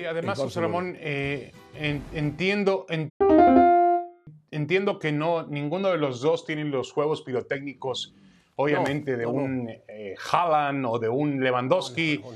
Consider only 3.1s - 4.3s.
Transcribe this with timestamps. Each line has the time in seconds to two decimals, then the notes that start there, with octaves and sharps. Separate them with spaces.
3.20 G4
3.29 D#4
3.38 F4
3.47 C4
3.56 F4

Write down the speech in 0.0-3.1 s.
Y además, José Ramón, eh, entiendo,